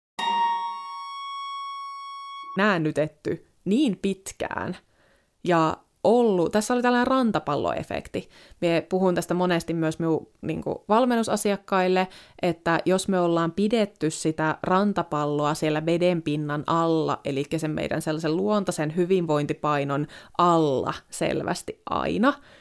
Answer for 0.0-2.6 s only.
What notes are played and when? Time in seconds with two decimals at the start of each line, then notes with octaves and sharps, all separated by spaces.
0.19 A#5 C#6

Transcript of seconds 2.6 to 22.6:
näännytetty niin pitkään. Ja ollut, tässä oli tällainen rantapalloefekti. Me puhun tästä monesti myös minun niin kuin, valmennusasiakkaille, että jos me ollaan pidetty sitä rantapalloa siellä veden pinnan alla, eli sen meidän sellaisen luontaisen hyvinvointipainon alla selvästi aina,